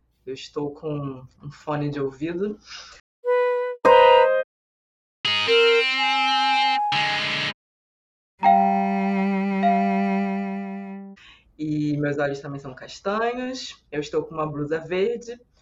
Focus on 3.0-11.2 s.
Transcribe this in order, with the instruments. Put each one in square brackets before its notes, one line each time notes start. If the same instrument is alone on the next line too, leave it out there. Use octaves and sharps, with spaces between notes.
[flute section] B4
[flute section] B4 A#5 [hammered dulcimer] C5 D#5
[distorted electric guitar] D#4 G#4
[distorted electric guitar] C4 [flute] A#4
[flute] G#5
[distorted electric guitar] D3 G#3
[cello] G3 [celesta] F5 G5 A#5
[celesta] F5